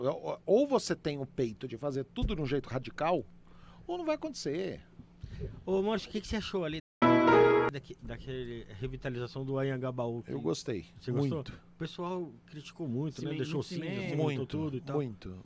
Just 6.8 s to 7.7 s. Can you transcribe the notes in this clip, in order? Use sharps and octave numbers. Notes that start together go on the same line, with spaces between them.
B2 E4
A#4
G#4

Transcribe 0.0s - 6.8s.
Ou- Ou você tem o peito de fazer tudo de um jeito radical, ou não vai acontecer. Ô, Márcio, o que, que você achou ali